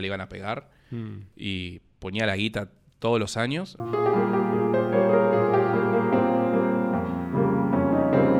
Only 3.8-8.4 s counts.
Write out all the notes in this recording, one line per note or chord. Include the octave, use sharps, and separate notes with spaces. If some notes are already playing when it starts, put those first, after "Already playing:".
Already playing: A#2
G#4
G4
G3 A#3 F4
G4
A#2 G#4
C5
G3 A#3 C#5
G#4
A#4
A#2 G#4
G4
G3 A#3
A#3
A#2 C4
G3 A#3
F2
C#3 G3 A#3
F2 C#4
D#4
C#3 G3 A#3 C4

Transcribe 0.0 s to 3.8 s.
le iban a pegar Mm. y ponía la guita todos los años.